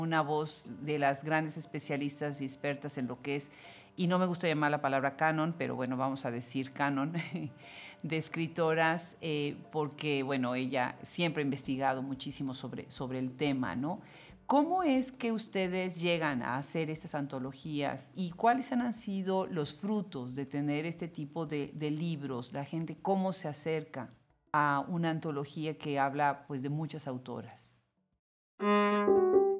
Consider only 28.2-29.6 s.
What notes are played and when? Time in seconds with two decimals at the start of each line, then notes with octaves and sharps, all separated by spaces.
28.62 G#3
29.07 G4
29.16 F#4
29.33 G4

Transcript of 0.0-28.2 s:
una voz de las grandes especialistas y expertas en lo que es, y no me gusta llamar la palabra canon, pero bueno, vamos a decir canon, de escritoras, eh, porque bueno, ella siempre ha investigado muchísimo sobre, sobre el tema, ¿no? ¿Cómo es que ustedes llegan a hacer estas antologías y cuáles han sido los frutos de tener este tipo de, libros? La gente, ¿cómo se acerca a una antología que habla pues, de muchas autoras?